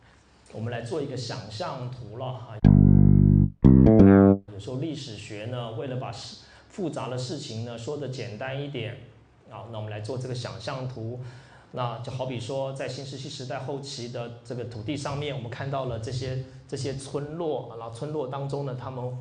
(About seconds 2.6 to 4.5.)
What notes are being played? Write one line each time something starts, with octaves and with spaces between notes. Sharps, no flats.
G1
C2
A2
G2